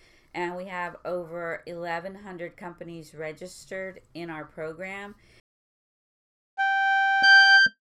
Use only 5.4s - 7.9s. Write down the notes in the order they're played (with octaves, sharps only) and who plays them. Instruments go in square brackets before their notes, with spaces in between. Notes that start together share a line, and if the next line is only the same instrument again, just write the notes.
[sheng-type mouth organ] G5
[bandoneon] G6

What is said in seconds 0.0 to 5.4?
and we have over 1,100 companies registered in our program.